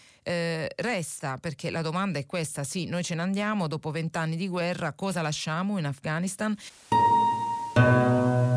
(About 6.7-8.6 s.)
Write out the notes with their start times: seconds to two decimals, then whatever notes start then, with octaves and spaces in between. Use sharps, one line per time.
6.92 A#5
7.76 B2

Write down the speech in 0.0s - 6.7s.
eh, resta, perché la domanda è questa, sì, noi ce ne andiamo dopo vent'anni di guerra, cosa lasciamo in Afghanistan?